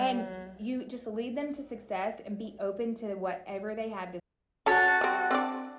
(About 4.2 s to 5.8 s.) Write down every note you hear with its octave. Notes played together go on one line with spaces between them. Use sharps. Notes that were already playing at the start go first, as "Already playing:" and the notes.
C#4 F#4 A4 C#5 A5
G3 C4
C4 D4 D5